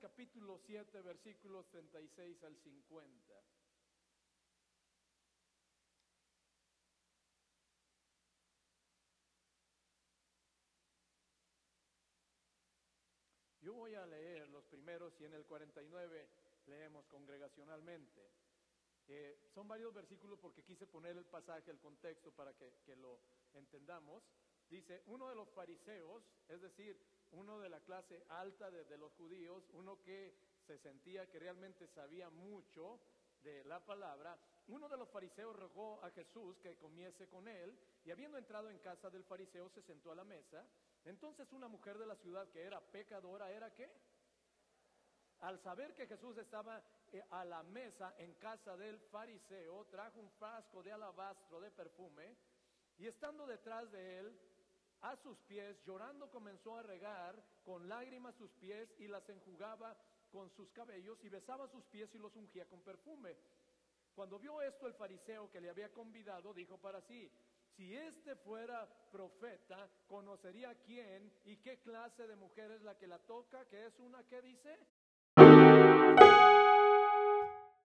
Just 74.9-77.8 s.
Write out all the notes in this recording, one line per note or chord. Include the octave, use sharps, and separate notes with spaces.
D#3 C4 D#4 F#4 G4 A4
G#4 F#5